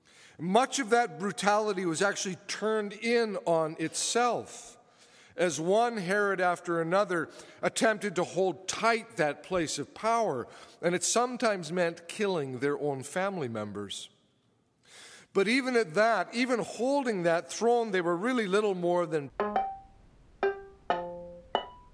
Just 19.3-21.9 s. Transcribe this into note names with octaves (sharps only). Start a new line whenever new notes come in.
G#3
G5
G4
F3
B5